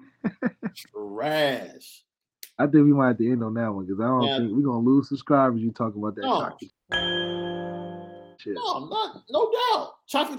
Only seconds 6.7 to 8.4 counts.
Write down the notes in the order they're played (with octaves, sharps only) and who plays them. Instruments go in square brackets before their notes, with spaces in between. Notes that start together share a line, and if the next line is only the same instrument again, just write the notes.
[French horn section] G2 F3 [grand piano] G#6 G7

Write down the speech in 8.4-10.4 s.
chip. no, not. No doubt. Chocolate